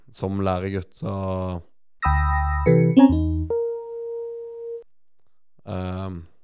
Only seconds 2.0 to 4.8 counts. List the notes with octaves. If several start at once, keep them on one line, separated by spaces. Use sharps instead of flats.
D2 G5 B5 D#6 E6 A#6
C3 E3 G4 A4 B4 C#7
C4 C#4 C#5 G#5 A#5
E2 D#4
A#4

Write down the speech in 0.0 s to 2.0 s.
som læregutt, så